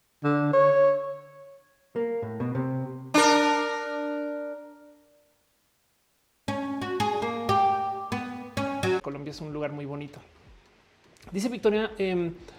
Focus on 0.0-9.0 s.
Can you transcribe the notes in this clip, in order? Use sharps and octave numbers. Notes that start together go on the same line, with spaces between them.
D3
C#5
A#3
A2
B2
C3
D4 A#4
C#4
F#4
G#4
A#3
G4
B3
C#4
F#3